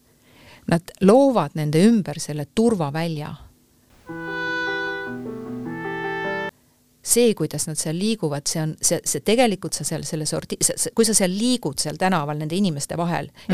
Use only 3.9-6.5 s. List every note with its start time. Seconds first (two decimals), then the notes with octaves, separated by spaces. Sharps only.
4.08 E3 B4
4.27 G4
4.47 E3
4.67 G4
4.87 G4
5.06 B2
5.25 A3
5.46 B2
5.65 E3 A4
5.84 G4
6.04 G4
6.24 G3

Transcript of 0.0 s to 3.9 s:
Nad loovad nende ümber selle turvavälja